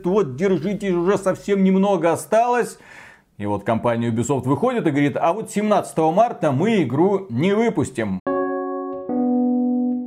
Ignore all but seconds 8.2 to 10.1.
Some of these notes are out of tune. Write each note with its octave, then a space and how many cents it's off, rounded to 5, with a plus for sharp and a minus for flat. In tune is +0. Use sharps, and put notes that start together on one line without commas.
C#4 -15 F#4 +0 C#5 +0
B3 +0 D4 -10